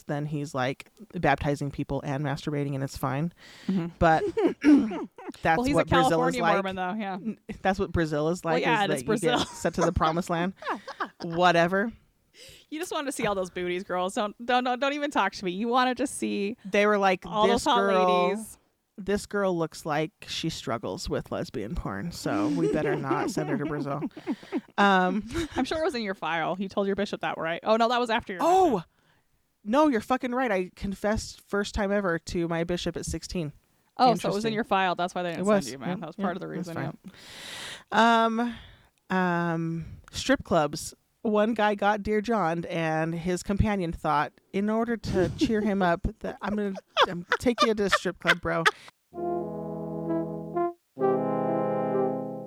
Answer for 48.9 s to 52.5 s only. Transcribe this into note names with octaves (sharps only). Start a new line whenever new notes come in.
E2 E3 G#3 F4
E4
F4
C3 E3 G#3 C4 G4
E4
G4